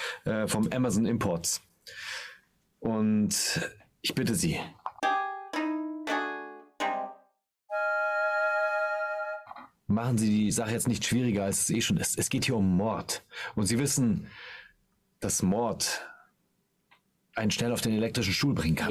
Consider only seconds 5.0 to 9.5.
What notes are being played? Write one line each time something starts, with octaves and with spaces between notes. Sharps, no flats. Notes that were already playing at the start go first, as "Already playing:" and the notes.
G4 G#4
D#4 E4
A3 D4 F#4 G#4
C3 G3 G#3
D#5 G#5 F6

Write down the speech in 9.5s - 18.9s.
machen Sie die Sache jetzt nicht schwieriger, als es eh schon ist. Es geht hier um Mord. Und Sie wissen, dass Mord einen schnell auf den elektrischen Stuhl bringen kann.